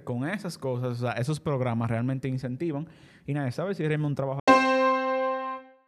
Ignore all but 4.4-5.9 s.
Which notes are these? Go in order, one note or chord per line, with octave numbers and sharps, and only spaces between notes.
C4 C5